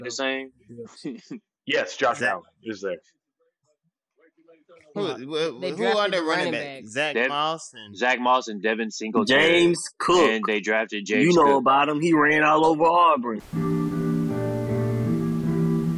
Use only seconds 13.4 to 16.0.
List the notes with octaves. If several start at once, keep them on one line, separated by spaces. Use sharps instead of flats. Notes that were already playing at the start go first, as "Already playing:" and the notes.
E3 A#3 D4 G4
E3 A#3 D4 G4
A#2 A3 D4 G4
A#2 A3 D4 G4
E3 A#3 E4 G4
E3 A#3 E4 G4
E3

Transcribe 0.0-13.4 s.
the same? Yes, Josh Zach. Allen is there. Who, They who, who are the the running running backs? backs. Zach Dev- Moss and Zach Moss and Devin Singletary. James Cook. And they drafted James you know Cook. about him. He ran all over Auburn.